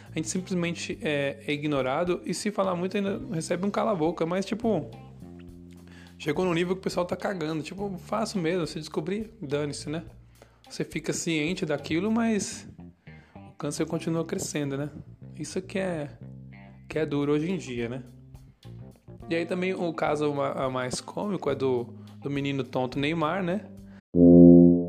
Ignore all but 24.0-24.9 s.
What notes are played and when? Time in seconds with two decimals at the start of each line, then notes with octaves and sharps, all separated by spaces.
24.15 F2